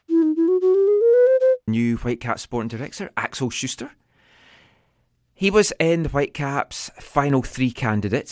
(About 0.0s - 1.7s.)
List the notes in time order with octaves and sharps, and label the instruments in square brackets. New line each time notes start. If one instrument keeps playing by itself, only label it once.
[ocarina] E4
D#4
E4
F#4
F#4
G4
G#4
A#4
B4
C5
C5